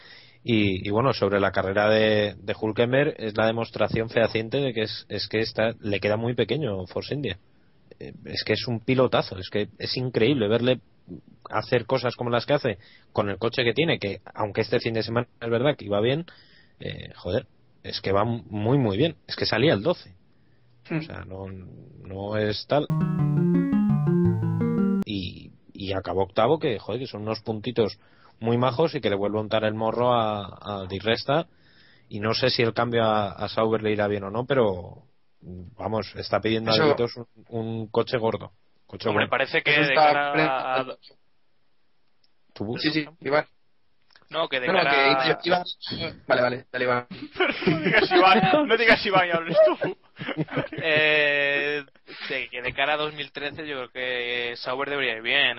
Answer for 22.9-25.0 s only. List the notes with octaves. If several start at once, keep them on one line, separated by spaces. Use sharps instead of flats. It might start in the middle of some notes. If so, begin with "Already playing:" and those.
Already playing: D#3
F#3
D3
F3
C#4
G#3
D3
F3
A2
E3
A#3
G3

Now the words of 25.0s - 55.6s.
Y, y acabó octavo, que, joder, que son unos puntitos muy majos y que le vuelve a untar el morro a, a Di Resta. Y no sé si el cambio a, a Sauber le irá bien o no, pero vamos, está pidiendo a gritos un, un coche gordo. Coche Hombre, bueno. parece que de está cara a- ¿Tu bus? sí sí Iván No, que de no, que Iván vale vale dale Iván no digas Iván no digas Iván y hables tú Eh, de, que de cara a 2013 yo creo que Sauber debería ir bien.